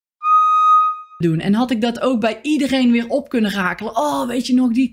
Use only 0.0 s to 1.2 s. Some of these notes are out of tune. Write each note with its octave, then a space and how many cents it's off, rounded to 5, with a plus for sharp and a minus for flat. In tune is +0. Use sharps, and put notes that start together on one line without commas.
D#6 +5